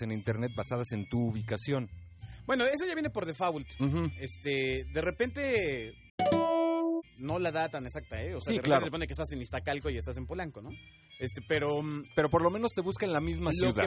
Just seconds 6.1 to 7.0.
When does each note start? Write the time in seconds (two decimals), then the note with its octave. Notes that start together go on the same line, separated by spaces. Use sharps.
6.19 F#5
6.25 D5
6.32 E4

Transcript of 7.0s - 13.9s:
no la da tan exacta, ¿eh? O sea, Sí, de repente claro. le pone que estás en Iztacalco y estás en Polanco, ¿no? Este, pero mm, Pero por lo menos te busca en la misma lo ciudad.